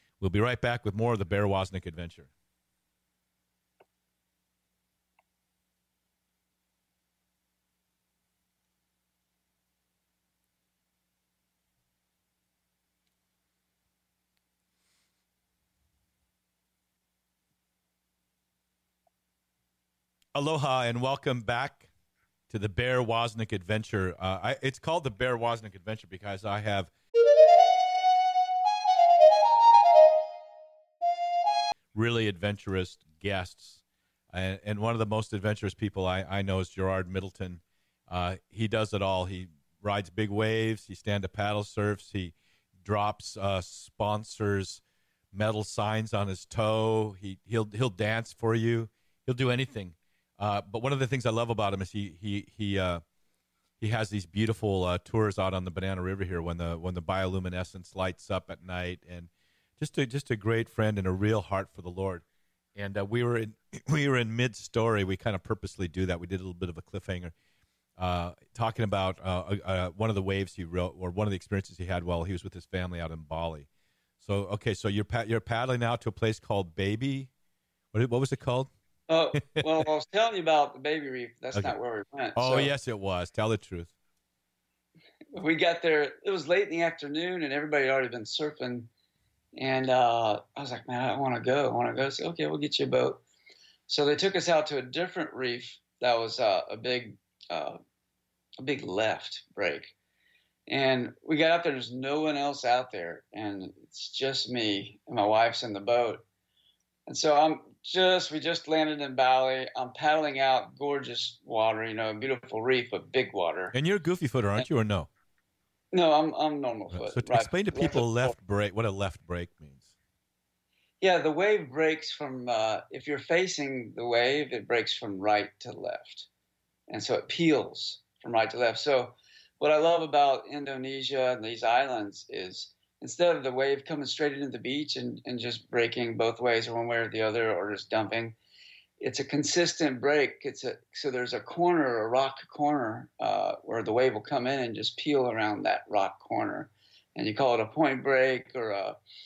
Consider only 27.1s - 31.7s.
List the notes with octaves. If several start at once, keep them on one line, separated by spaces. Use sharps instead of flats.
A#4
D5
D#5
F5
F#5
G#5
F#5
F5
F5
D#5
G#5
A#5
A#5
G#5
F5
D#5
F5
G#5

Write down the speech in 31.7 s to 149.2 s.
really adventurous guests. And, and one of the most adventurous people I, I know is Gerard Middleton. Uh, he does it all. He rides big waves, he stand up paddle surfs, he drops uh, sponsors metal signs on his toe. He, he'll, he'll dance for you, he'll do anything. Uh, but one of the things I love about him is he, he, he, uh, he has these beautiful uh, tours out on the Banana River here when the when the bioluminescence lights up at night, and just a just a great friend and a real heart for the Lord. And uh, we were in we were in mid story. We kind of purposely do that. We did a little bit of a cliffhanger, uh, talking about uh, one of the waves he wrote or one of the experiences he had while he was with his family out in Bali. So okay, so you're pa- you're paddling out to a place called Baby. What what was it called? Oh well, I was telling you about the baby reef. That's okay. not where we went. Oh so yes, it was. Tell the truth. We got there. It was late in the afternoon, and everybody had already been surfing. And uh, I was like, man, I want to go. I want to go. So okay, we'll get you a boat. So they took us out to a different reef that was uh, a big, uh, a big left break. And we got out there. There's no one else out there, and it's just me and my wife's in the boat. And so I'm just we just landed in Bali. I'm paddling out gorgeous water, you know, beautiful reef, but big water. And you're a goofy footer, aren't you, or no? No, I'm I'm normal foot. So right. explain to people left, left break what a left break means. Yeah, the wave breaks from uh, if you're facing the wave, it breaks from right to left, and so it peels from right to left. So, what I love about Indonesia and these islands is instead of the wave coming straight into the beach and, and just breaking both ways or one way or the other or just dumping it's a consistent break it's a so there's a corner a rock corner uh, where the wave will come in and just peel around that rock corner and you call it a point break or a